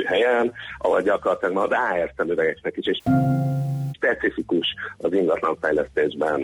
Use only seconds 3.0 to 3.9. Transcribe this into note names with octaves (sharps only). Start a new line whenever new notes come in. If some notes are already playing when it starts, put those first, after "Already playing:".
C#3 E3 C4 F5